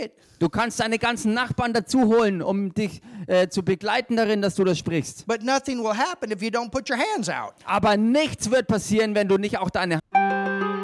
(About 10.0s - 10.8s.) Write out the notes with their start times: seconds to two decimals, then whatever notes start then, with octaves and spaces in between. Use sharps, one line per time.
10.15 G3 G5
10.30 C5
10.46 C5
10.61 G#4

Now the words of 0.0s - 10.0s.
it. Du kannst deine ganzen Nachbarn dazu holen, um dich äh, zu begleiten darin, dass du das sprichst. But nothing will happen if you don't put your hands out. Aber nichts wird passieren, wenn du nicht auch deine